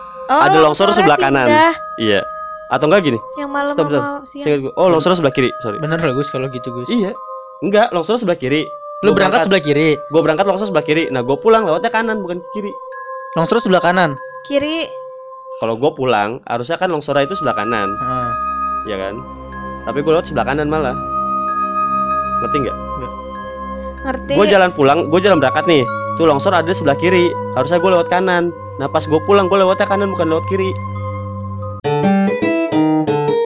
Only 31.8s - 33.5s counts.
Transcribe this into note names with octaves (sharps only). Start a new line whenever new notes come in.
D3
G3
B4
E4
D#3
D3
A#4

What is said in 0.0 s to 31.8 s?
Oh, ada longsor sebelah kanan. pindah. iya. Atau enggak gini? Yang malam Stop, siang. Oh, longsor sebelah kiri, sorry. Bener lah Gus kalau gitu Gus. Iya. Enggak, longsor sebelah kiri. Lu Gua berangkat sebelah kiri, Gua berangkat longsor sebelah kiri. Nah, gua pulang lewatnya kanan bukan kiri. longsor sebelah kanan. Kiri. Kalau gua pulang, harusnya kan longsornya itu sebelah kanan, Heeh. ya kan? Tapi gua lewat sebelah kanan malah. Ngerti nggak? Ngerti? gue jalan pulang gue jalan berangkat nih tuh longsor ada di sebelah kiri harusnya gue lewat kanan nah pas gue pulang gue lewatnya kanan bukan lewat kiri